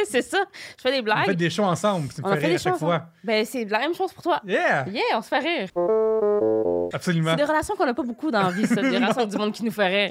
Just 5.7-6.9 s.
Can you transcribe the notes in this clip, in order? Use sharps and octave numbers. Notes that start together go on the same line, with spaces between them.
F3
A3
G#3
A2
F2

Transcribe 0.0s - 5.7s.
c'est ça. Je fais des On blagues. fait des shows ensemble, tu me on fait rire à chaque fois. Ben, c'est la même chose pour toi. Yeah! Yeah, on se fait rire.